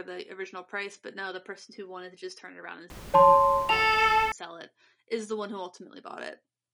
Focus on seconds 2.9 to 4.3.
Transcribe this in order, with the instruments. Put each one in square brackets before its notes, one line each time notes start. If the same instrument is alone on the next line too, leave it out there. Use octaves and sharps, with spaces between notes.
[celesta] C#5 A5 C6
[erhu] A4 [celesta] A5 F7